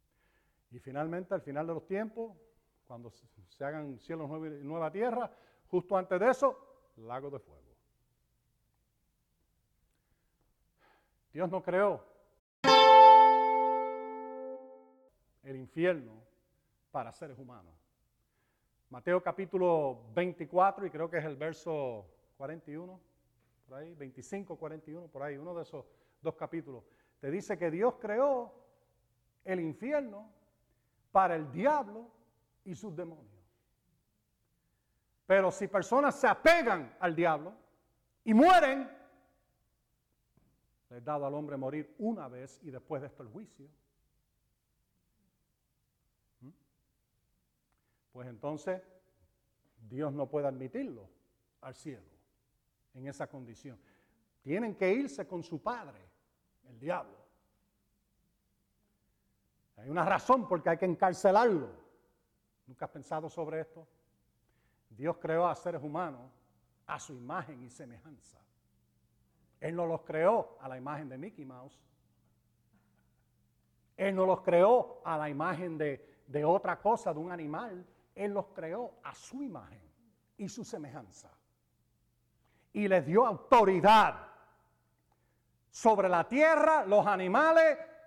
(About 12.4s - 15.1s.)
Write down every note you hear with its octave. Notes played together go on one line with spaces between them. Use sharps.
C4 A4